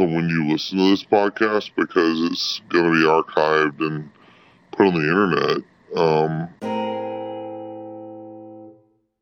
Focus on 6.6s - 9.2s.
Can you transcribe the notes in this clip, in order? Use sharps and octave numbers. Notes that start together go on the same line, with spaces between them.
A2 C4 G#4 A#4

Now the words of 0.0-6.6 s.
on when you listen to this podcast because it's going to be archived and put on the internet um,